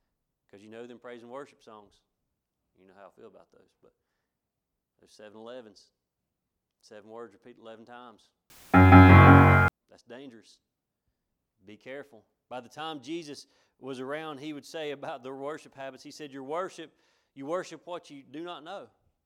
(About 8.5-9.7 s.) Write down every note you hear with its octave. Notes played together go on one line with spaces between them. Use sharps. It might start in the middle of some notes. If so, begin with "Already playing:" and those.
F#2
F#2
F#1
F#2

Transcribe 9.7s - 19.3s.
That's dangerous. Be careful. By the time Jesus was around, he would say about their worship habits, he said, Your worship, you worship what you do not know.